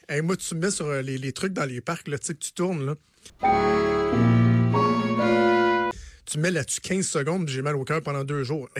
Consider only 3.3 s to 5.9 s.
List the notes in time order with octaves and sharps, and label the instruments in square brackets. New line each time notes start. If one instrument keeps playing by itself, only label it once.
[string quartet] D2 A2 F#3 [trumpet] E4 [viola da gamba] G#4 [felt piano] G5 C#7
[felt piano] A#2 [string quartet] F3 [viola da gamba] G4
[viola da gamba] A#2 C#5 [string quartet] A3 [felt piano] G#4 A#5 C#6
[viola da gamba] F4 [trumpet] B4 [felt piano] D5